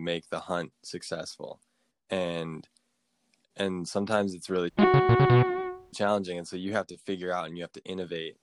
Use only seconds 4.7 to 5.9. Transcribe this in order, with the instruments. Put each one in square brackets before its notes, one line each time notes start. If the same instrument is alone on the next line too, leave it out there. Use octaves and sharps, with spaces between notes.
[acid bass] G#3 [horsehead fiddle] F#4
[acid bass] C#3
A#2
C#3
B2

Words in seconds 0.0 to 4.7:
make the hunt successful, and and sometimes it's really